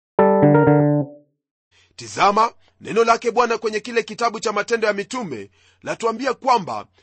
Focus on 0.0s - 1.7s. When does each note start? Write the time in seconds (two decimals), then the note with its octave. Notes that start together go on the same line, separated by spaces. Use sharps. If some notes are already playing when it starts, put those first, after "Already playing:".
0.19 G3 A4
0.42 D3
0.54 A#4
0.67 D3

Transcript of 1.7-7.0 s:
Tizama neno lake bwana kwenye kile kitabu cha matendo ya mitume latuambia kwamba